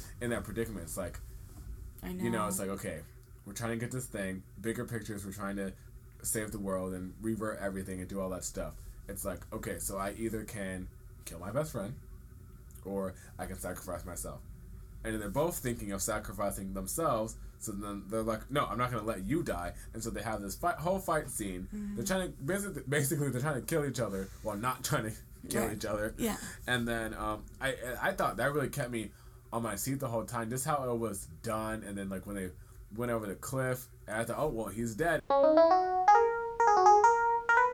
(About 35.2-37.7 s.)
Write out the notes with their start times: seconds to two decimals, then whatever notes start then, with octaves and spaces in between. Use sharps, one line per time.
35.30 C#4
35.43 D#4
35.57 E4
35.71 F#4
36.08 G#4
36.15 A#4
36.60 A#4
36.67 G#4
36.77 F#4
36.86 G#4
37.04 A#4
37.49 A#4
37.57 B4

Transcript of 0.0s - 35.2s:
in that predicament. It's like, I know." you know, it's like, okay, we're trying to get this thing, bigger pictures, we're trying to save the world and revert everything and do all that stuff. It's like, okay, so I either can kill my best friend or I can sacrifice myself. And they're both thinking of sacrificing themselves. So then they're like, "No, I'm not going to let you die." And so they have this fight, whole fight scene. They're mm-hmm. trying to basically, basically, they're trying to kill each other while not trying to kill Right. each other. Yeah. And then um, I I thought that really kept me on my seat the whole time. Just how it was done, and then like when they went over the cliff, and I thought, oh well, he's dead.